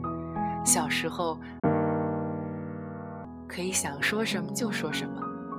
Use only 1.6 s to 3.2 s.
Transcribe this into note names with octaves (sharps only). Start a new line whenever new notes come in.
G2 D#3 A#3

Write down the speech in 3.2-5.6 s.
可以想说什么就说什么，